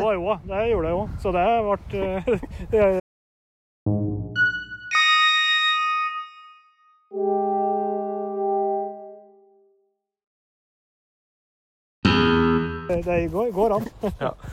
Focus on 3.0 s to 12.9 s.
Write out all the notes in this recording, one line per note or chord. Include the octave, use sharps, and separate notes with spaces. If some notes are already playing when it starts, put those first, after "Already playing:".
G#2
A#1
F#6
D#6 A#6 C#7 D#7
G#3 G4
E2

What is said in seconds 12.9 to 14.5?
det går, går an. Ja.